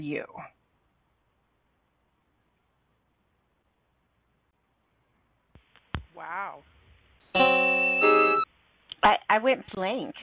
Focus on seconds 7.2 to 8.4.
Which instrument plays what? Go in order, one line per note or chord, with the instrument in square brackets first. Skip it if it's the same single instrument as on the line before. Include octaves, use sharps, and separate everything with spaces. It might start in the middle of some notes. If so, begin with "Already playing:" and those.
[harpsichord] F#3 C4 [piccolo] E7
[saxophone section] D#4 G4 G#4 [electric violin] E6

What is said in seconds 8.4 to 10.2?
I, I went blank,